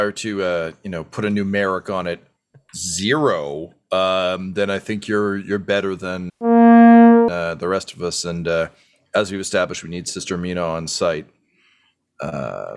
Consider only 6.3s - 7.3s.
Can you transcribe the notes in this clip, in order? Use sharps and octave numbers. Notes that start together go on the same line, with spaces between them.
A#3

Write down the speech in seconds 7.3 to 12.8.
uh, the rest of us. And uh, as we've established, we need Sister Mina on site. Uh,